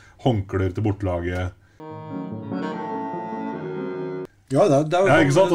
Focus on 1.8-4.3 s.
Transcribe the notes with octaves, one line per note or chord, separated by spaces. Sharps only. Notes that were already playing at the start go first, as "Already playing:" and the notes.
Already playing: D#3
A2
F#3 A3 C#4
A2
C#3
D3 F#3 A3 C#4
D#3
A2 F3
A3 C#4
F3
A3 C#4
F#2 D#3
G3 C4
D#3